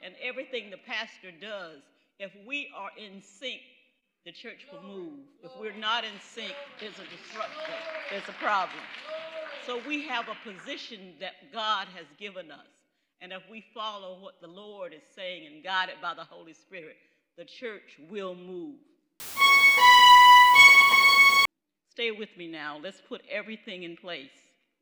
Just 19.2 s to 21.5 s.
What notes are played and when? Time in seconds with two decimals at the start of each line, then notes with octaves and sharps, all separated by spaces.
19.40 C#6
19.79 B5
20.55 C#6
20.93 C#6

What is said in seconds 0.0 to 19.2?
And everything the pastor does, if we are in sync, the church will move. If we're not in sync, there's a disruption, there's a problem. So we have a position that God has given us. And if we follow what the Lord is saying and guided by the Holy Spirit, the church will move.